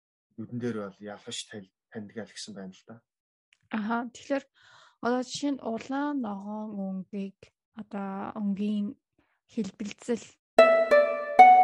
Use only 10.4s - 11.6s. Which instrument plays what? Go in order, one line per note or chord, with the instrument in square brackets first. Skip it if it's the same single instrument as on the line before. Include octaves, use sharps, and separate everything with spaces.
[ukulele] E5
D5
F#5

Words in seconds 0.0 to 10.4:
нүдэн дээр бол ялгаж таньдаг гэсэн байна л да. Аха тэгэхээр одоо жишээ нь улаан ногоон өнгийг одоо өнгийн хилбэлцэл